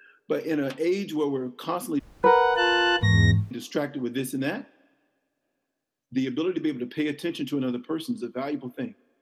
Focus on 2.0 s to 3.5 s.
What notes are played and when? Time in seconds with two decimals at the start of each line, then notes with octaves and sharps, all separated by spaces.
2.24 A#4 B4 F#5
2.57 F4 A5 F#6
3.03 E2 G#2 A#6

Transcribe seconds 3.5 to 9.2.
distracted with this and that, the ability to be able to pay attention to another person is a valuable thing.